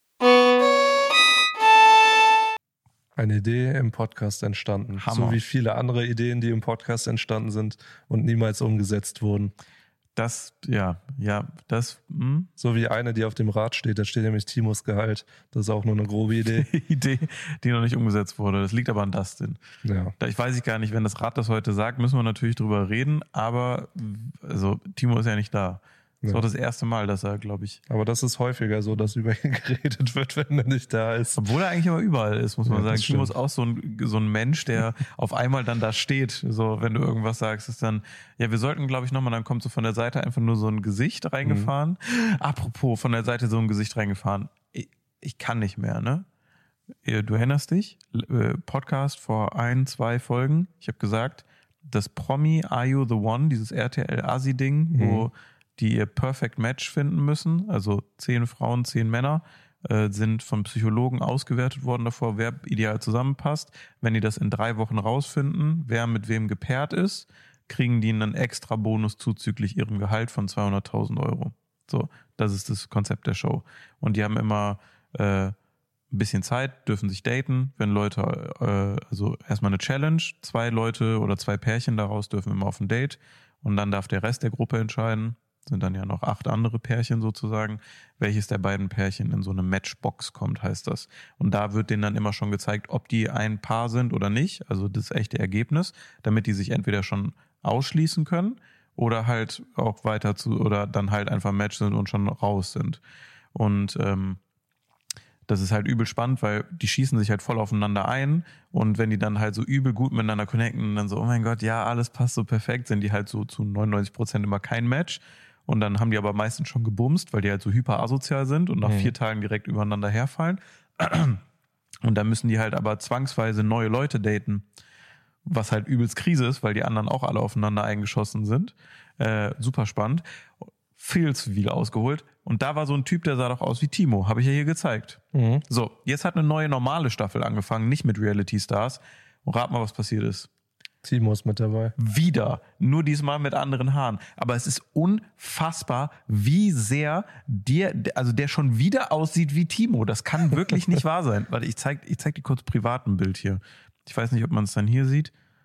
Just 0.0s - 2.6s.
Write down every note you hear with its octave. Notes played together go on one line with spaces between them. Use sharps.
B3 C#6
C#5
D#6 B6
A4 A5